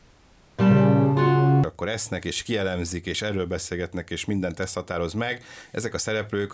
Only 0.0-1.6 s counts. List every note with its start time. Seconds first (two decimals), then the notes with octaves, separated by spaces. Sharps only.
0.58 A#2 G3 A5
0.71 C#3
1.17 F4 F#4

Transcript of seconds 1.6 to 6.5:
akkor esznek, és kielemzik, és erről beszélgetnek, és mindent ezt határoz meg. Ezek a szereplők